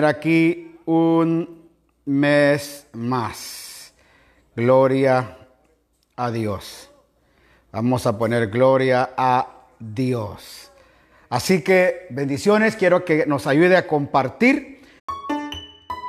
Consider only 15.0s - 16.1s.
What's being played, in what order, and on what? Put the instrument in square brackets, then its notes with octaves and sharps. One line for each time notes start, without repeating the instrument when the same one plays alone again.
[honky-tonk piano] C#6
D4
F#7
B5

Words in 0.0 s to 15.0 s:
aquí un mes más. Gloria a Dios. Vamos a poner gloria a Dios. Así que bendiciones, quiero que nos ayude a compartir